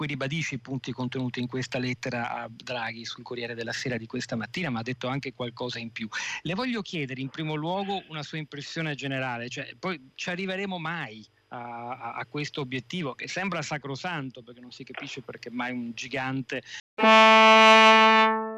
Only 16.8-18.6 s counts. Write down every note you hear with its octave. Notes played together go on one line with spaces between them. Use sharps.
A3